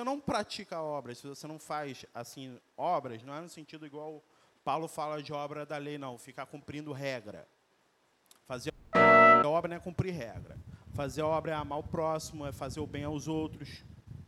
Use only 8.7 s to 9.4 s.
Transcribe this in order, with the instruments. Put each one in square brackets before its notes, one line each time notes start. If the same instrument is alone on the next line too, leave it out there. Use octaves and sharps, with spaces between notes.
[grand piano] B2 F#3 A#3 D4 [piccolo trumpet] E5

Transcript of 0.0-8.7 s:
não pratica obras, se você não faz assim obras, não é no sentido igual Paulo fala de obra da lei, não, ficar cumprindo regra. Fazer